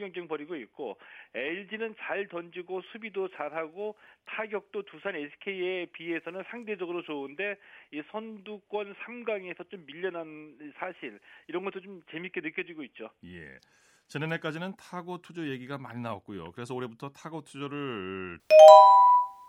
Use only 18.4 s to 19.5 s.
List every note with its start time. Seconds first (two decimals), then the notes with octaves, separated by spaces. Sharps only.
18.51 D#5
18.59 G5
18.68 B5